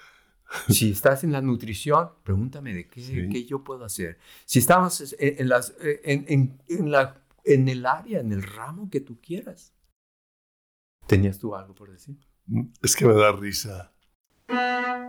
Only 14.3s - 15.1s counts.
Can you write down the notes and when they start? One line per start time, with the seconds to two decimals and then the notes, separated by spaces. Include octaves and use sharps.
14.50 B3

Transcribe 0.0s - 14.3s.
Si estás en la nutrición, pregúntame de qué, Sí. qué yo puedo hacer. Si estamos en, en las, en, en- en la, en el área, en el ramo que tú quieras. ¿Tenías tú algo por decir? Es que me da risa